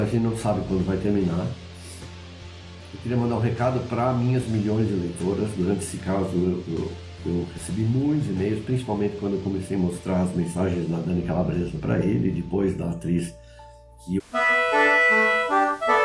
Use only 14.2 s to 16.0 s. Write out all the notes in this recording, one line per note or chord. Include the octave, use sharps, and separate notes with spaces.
B3 B4 E5
D4 A4
A3
D4 G4
E5
B3 A4 D5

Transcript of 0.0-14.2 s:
a gente não sabe quando vai terminar. Eu queria mandar um recado para minhas milhões de leitoras. Durante esse caso eu, eu, eu recebi muitos e-mails, principalmente quando eu comecei a mostrar as mensagens da Dani Calabresa para ele, depois da atriz que